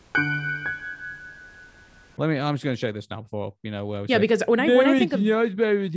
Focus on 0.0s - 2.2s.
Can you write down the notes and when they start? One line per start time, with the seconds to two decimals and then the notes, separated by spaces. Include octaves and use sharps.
0.15 D3 F#6 G6 C#7 D7
0.66 G#6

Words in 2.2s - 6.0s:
Let me. I'm just going to check this now before you know where. Yeah, say, because when I when I think of